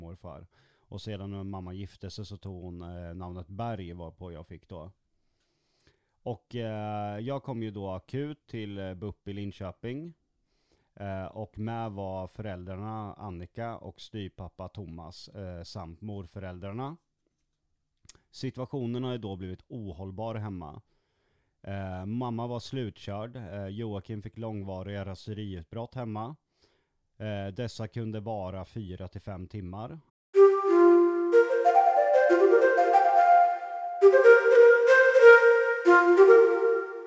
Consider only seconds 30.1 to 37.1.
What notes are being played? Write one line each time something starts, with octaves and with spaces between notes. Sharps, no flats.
G4
F4
A#4
C5
F5
G5
F5
D5
C5
F4
G4
A#4
C5
F5
G5
F5
F5
G4
C5
A#4
C5
A#4
C5
C5
A#4
F4
G4
A#4